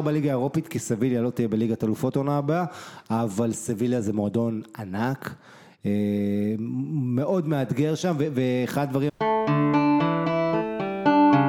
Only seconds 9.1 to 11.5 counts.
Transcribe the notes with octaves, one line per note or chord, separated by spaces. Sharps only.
A3
D3
D4
E3
E4
A3
G3
D4
C#3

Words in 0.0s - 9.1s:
בליגה האירופית, כי סביליה לא תהיה בליגת אלופות עונה הבאה, אבל סביליה זה מועדון ענק. אה, מאוד מאתגר שם, ואחד הדברים